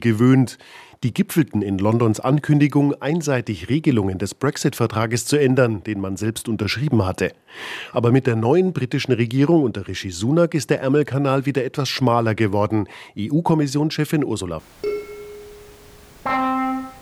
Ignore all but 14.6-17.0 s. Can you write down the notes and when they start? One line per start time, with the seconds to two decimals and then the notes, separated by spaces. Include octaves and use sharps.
14.84 G#4
16.26 C4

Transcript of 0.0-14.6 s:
gewöhnt. Die gipfelten in Londons Ankündigung, einseitig Regelungen des Brexit-Vertrages zu ändern, den man selbst unterschrieben hatte. Aber mit der neuen britischen Regierung unter Rishi Sunak ist der Ärmelkanal wieder etwas schmaler geworden. EU-Kommissionschefin Ursula